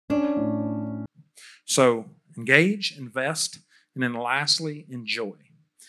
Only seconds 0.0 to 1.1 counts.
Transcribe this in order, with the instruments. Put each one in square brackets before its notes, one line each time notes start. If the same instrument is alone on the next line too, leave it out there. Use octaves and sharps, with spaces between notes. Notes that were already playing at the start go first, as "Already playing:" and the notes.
[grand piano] C#4 [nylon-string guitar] D4
[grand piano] A2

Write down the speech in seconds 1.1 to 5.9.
So engage, invest, and then lastly, enjoy.